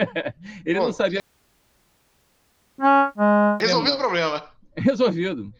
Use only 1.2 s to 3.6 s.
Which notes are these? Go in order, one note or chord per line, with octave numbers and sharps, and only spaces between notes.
C#4
G#3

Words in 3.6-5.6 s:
Resolvido o problema. Resolvido.